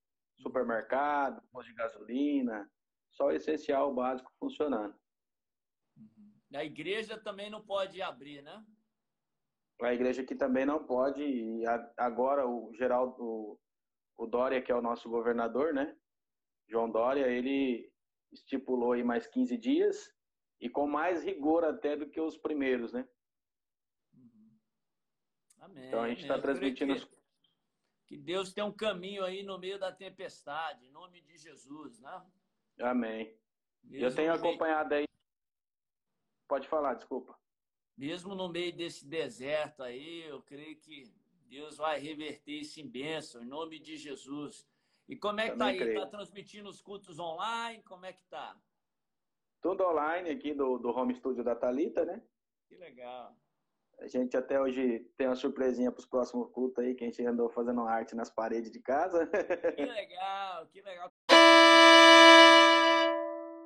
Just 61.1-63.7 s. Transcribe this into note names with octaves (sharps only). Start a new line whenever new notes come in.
E4 D5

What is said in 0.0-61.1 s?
Supermercado, posto de gasolina, só o essencial, o básico funcionando. A igreja também não pode abrir, né? A igreja aqui também não pode, e agora o Geraldo, o, Dória, que é o nosso governador, né? João Dória, ele estipulou aí mais 15 dias e com mais rigor até do que os primeiros, né? Amém. Então a gente está transmitindo que, que Deus tem um caminho aí no meio da tempestade, em nome de Jesus, né? Amém. Mesmo Eu tenho acompanhado aí. Pode falar, desculpa. Mesmo no meio desse deserto aí, eu creio que Deus vai reverter isso em bênção, em nome de Jesus. E como é que tá aí? creio. Tá transmitindo os cultos online? Como é que tá? Tudo online aqui do, do home studio da Talita, né? Que legal. A gente até hoje tem uma surpresinha para os próximos cultos aí, que a gente andou fazendo arte nas paredes de casa. Que legal, que legal.